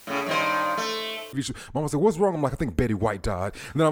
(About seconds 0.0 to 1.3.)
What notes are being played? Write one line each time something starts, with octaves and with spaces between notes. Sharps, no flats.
A2 C#3
G2 D#3 C5
A3